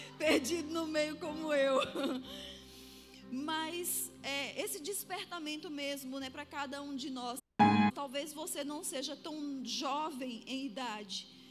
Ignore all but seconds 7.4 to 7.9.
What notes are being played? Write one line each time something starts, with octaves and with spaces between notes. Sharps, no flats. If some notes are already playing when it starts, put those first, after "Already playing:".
G#2 G#5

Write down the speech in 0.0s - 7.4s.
perdido no meio como eu. Mas é, esse despertamento mesmo, né, para cada um de nós.